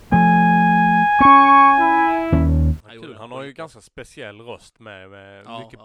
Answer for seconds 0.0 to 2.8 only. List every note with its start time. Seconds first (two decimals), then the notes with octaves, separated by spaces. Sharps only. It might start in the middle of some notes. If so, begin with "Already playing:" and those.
0.12 F3 A3 G#5
1.20 C4 C#4 C#6
1.80 E4
2.32 D#2 C#4